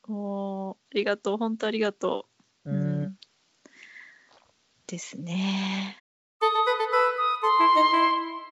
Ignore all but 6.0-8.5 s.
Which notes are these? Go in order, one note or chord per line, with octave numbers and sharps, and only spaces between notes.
A4 D#6
A4
B4
A4
B4 E6
D#6
A4 C6
E4
D#4
E4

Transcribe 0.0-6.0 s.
もう、ありがとう。本当ありがとう。うんですね。